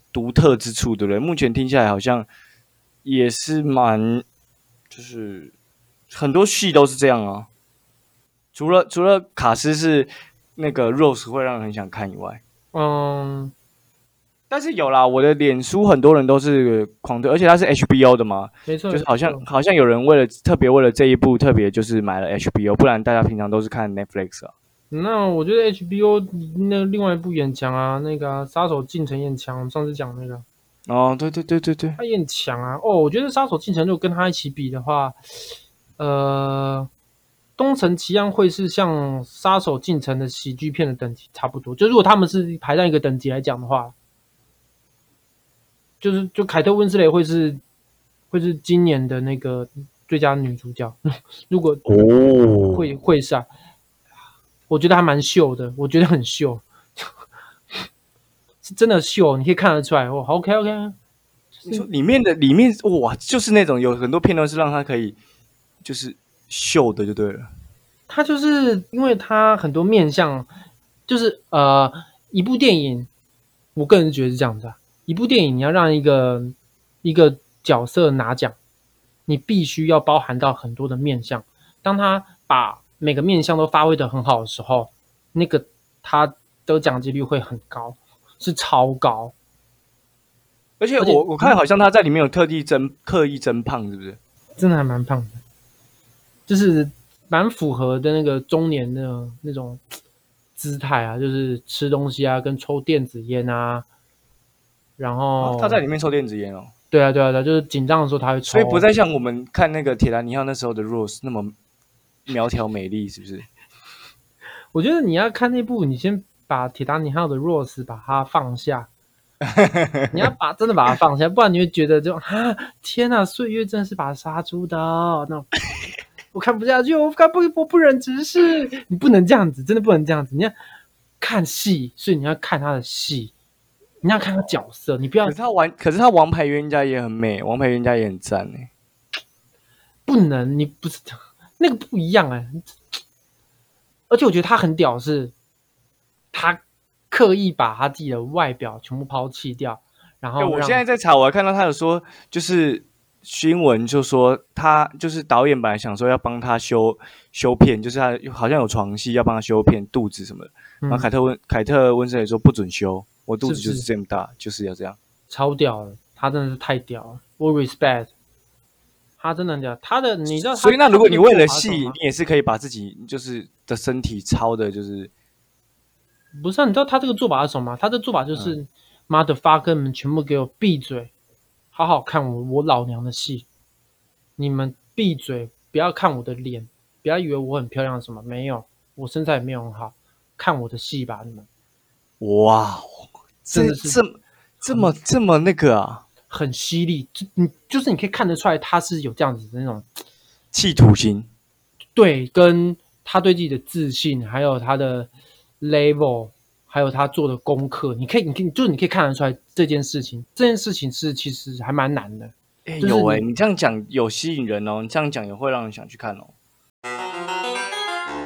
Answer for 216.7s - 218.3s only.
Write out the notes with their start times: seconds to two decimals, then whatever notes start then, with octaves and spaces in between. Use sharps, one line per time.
216.84 B2
216.98 F#3
217.13 F3
217.28 F#3
217.43 B3
217.55 G3
217.72 G#4
217.87 F4
218.06 D2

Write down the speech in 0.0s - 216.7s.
独特之处，对不对？目前听下来好像也是蛮，就是很多戏都是这样啊。除了除了卡斯是 那个 Rose 会让人很想看以外，嗯，但是有啦，我的脸书很多人都是狂推，而且它是 HBO 的嘛，没错，就是好像好像有人为了特别为了这一部特别就是买了 HBO，不然大家平常都是看 Netflix 啊。那我觉得 HBO 那另外一部也强啊，那个杀手进城也强，上次讲那个，哦，对对对对对，他也很强啊。哦，我觉得杀手进城如果跟他一起比的话，呃。东城奇案会是像杀手进城的喜剧片的等级差不多，就如果他们是排在一个等级来讲的话，就是就凯特温斯雷会是会是今年的那个最佳女主角。如果哦会会是啊，我觉得还蛮秀的，我觉得很秀，是真的秀，你可以看得出来哦。OK OK，你说里面的里面哇，就是那种有很多片段是让他可以就是。秀的就对了，他就是因为他很多面相，就是呃，一部电影，我个人觉得是这样子啊。一部电影你要让一个一个角色拿奖，你必须要包含到很多的面相。当他把每个面相都发挥的很好的时候，那个他得奖几率会很高，是超高。而且我我看好像他在里面有特地增刻意增胖，是不是？真的还蛮胖的。就是蛮符合的那个中年的那种姿态啊，就是吃东西啊，跟抽电子烟啊，然后他在里面抽电子烟哦。对啊，对啊，对，就是紧张的时候他会抽。所以不再像我们看那个铁达尼号那时候的 Rose 那么 苗条美丽，是不是？我觉得你要看那部，你先把铁达尼号的 Rose 把它放下，你要把真的把它放下，不然你会觉得就啊，天哪，岁月真的是把杀猪的那种。我看不下去，我看不，我不忍直视。你不能这样子，真的不能这样子。你要看戏，所以你要看他的戏，你要看他角色，你不要。可是他玩，可是他王牌冤家也很美，王牌冤家也很赞呢。不能，你不是那个不一样哎。而且我觉得他很屌，是，他刻意把他自己的外表全部抛弃掉，然后我现在在查，我还看到他有说，就是。新闻就说他就是导演，本来想说要帮他修修片，就是他好像有床戏要帮他修片肚子什么的。然后凯特温凯特温斯也说不准修，我肚子就是这么大，就是要这样。超屌了，他真的是太屌了，我 respect。他真的屌，他的你知道，所以那如果你为了戏，你也是可以把自己就是的身体超的，就是不是？啊你知道他这个做法是什么吗？他的做法就是妈的发哥们全部给我闭嘴。好好看我我老娘的戏，你们闭嘴，不要看我的脸，不要以为我很漂亮什么，没有，我身材也没有很好，看我的戏吧，你们。哇，这这这么这么那个啊，很犀利，就你就是你可以看得出来他是有这样子的那种企图心。对，跟他对自己的自信，还有他的 level，还有他做的功课，你可以，你可以，就是你可以看得出来这件事情，这件事情是其实还蛮难的。哎、就是有哎、你你这样讲有吸引人哦，你这样讲也会让人想去看哦。